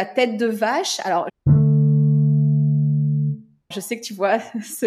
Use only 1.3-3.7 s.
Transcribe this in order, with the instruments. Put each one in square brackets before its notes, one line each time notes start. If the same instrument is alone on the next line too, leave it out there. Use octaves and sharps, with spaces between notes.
[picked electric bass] D3 A3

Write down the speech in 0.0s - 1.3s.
tête de vache. Alors,